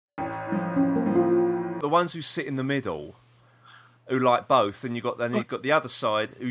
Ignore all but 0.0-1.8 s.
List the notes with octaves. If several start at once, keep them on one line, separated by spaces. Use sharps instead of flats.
A1
A2 F3
A1 C#4
A#3
A2 F3
F4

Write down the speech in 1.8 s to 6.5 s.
the ones who sit in the middle. Who like both, and you got then you've got the other side who